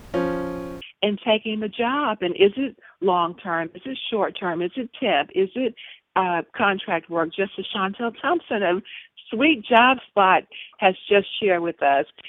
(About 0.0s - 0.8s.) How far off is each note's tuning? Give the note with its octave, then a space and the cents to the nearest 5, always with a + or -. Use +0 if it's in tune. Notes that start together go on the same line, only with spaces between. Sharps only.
F3 +0 C#4 +0